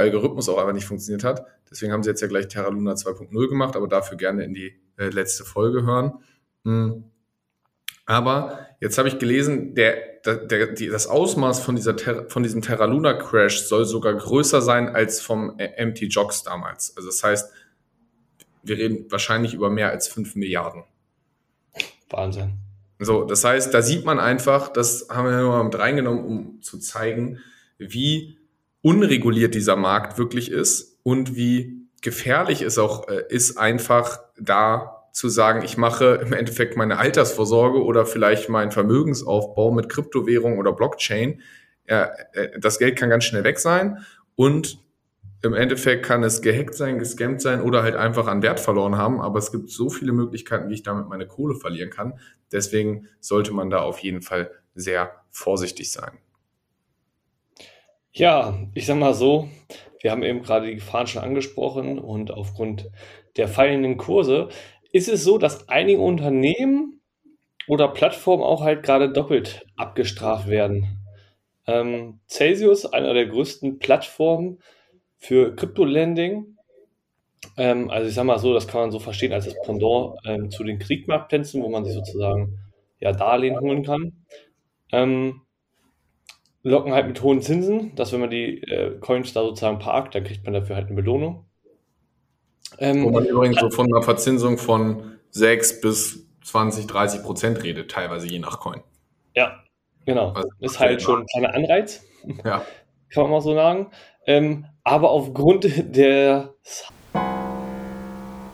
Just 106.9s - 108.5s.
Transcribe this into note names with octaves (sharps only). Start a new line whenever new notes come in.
C2 F3 F#5 G#5 B5 C6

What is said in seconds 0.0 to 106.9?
Algorithmus auch einfach nicht funktioniert hat. Deswegen haben sie jetzt ja gleich Terra Luna 2.0 gemacht, aber dafür gerne in die äh, letzte Folge hören. Mhm. Aber jetzt habe ich gelesen, der, der, die, das Ausmaß von, dieser Ter von diesem Terra Luna Crash soll sogar größer sein als vom äh, MT Jogs damals. Also das heißt, wir reden wahrscheinlich über mehr als 5 Milliarden. Wahnsinn. So, das heißt, da sieht man einfach, das haben wir nur mit reingenommen, um zu zeigen, wie unreguliert dieser Markt wirklich ist und wie gefährlich es auch äh, ist, einfach da zu sagen, ich mache im Endeffekt meine Altersvorsorge oder vielleicht meinen Vermögensaufbau mit Kryptowährung oder Blockchain. Äh, das Geld kann ganz schnell weg sein und im Endeffekt kann es gehackt sein, gescammt sein oder halt einfach an Wert verloren haben. Aber es gibt so viele Möglichkeiten, wie ich damit meine Kohle verlieren kann. Deswegen sollte man da auf jeden Fall sehr vorsichtig sein. Ja, ich sag mal so, wir haben eben gerade die Gefahren schon angesprochen und aufgrund der fallenden Kurse ist es so, dass einige Unternehmen oder Plattformen auch halt gerade doppelt abgestraft werden. Ähm, Celsius, einer der größten Plattformen für Crypto-Lending, ähm, also ich sag mal so, das kann man so verstehen als das Pendant ähm, zu den Kriegmarktplätzen, wo man sich sozusagen ja Darlehen holen kann. Ähm, locken halt mit hohen Zinsen, dass wenn man die äh, Coins da sozusagen parkt, dann kriegt man dafür halt eine Belohnung. Ähm, Wo man übrigens so von einer Verzinsung von 6 bis 20, 30 Prozent redet, teilweise je nach Coin. Ja, genau. Also, ist halt schon ein kleiner Anreiz. Ja. Kann man mal so sagen. Ähm, aber aufgrund des